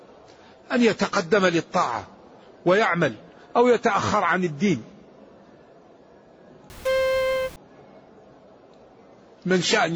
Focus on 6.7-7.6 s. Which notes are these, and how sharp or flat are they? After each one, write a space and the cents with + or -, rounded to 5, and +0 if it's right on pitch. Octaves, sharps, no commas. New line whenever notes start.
C5 +5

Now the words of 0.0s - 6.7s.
أن يتقدم للطاعة ويعمل أو يتأخر عن الدين.